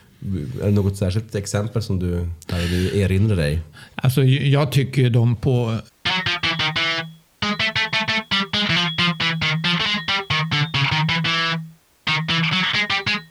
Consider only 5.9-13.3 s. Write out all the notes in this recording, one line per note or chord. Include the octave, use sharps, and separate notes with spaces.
F3
F#3
F3
E3
D#3
E3
G#3
A3
A3
A3
A3
G3
G#3
E3
F3
F3
E3
D#3
F3
A3
G#3
G3
D#3
D3
C#3
D#3
E3
E3
D#3
E3
F#3
G#3
G3
G#3